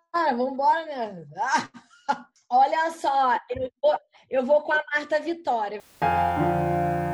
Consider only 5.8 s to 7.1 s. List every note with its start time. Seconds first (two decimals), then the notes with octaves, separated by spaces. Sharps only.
6.02 F2 F5 G#5
6.37 D3 F3